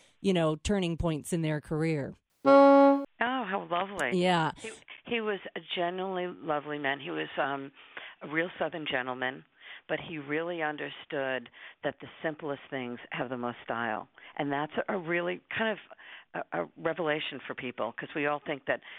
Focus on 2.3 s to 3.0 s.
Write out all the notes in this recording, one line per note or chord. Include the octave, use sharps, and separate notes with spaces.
C#4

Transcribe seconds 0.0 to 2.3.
you know turning points in their career